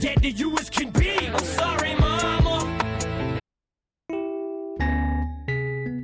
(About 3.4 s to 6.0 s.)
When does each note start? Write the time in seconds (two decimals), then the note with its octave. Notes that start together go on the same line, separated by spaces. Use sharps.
4.10 E4 G4
4.79 D2 B3 C#4 G#5 A#6
5.48 C3 G#4 B6
5.86 B3